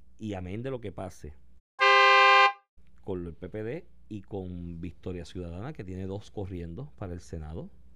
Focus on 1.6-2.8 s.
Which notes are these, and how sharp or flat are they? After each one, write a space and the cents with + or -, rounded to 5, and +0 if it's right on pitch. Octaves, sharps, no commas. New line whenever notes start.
G4 +30 C5 +0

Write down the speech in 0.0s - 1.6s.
y amén de lo que pase